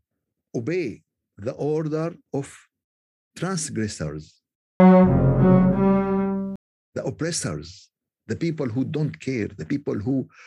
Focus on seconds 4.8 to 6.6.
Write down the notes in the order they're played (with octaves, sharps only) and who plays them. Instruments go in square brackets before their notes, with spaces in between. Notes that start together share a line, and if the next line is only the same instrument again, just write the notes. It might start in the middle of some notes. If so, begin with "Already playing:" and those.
Already playing: [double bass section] F#3
F1 F2 C#3
F#3
G3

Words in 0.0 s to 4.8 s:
obey the order of transgressors,